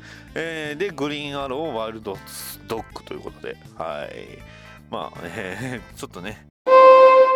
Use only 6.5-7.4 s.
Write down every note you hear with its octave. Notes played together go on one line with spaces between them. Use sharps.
C5